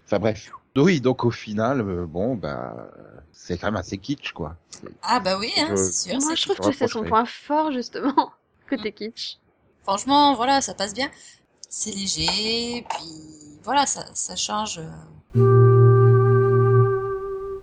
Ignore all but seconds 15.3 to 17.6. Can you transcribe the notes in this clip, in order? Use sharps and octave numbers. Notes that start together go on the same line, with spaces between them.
A#2 G4